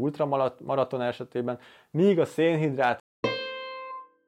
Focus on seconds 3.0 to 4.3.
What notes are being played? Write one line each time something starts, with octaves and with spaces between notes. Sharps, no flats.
C5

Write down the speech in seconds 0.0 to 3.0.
ultramaraton esetében, míg a szénhidrát